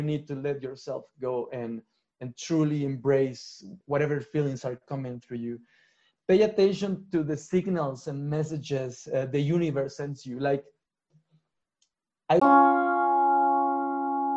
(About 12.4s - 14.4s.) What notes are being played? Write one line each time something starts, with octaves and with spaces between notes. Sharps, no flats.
C#4 F4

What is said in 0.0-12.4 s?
need to let yourself go and and truly embrace whatever feelings are coming through you pay attention to the signals and messages uh, the universe sends you like i